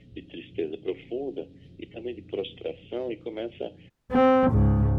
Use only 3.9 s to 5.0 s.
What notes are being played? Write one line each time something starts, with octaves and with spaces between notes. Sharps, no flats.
C4
C#2 G#2